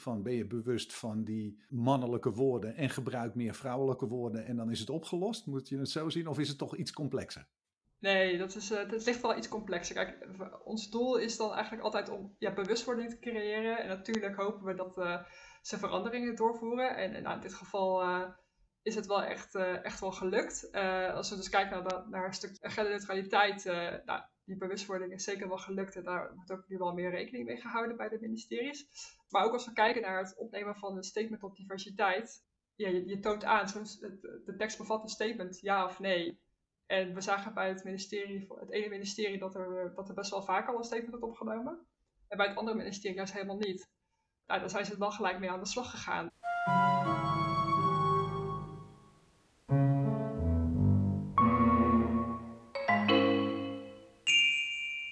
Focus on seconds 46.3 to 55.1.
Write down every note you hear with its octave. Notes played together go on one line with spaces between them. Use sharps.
F5
C#3 F#3 G3 B5
G#1 A3 E4 C#6 E7
G#1 F3 G4 C#6 F#6
C#3
A3
E2
G1
E2 A#2 C#6
C#5
G#2 G#3 F5
C#4 E4 A#4 C5
D7 D#7 F7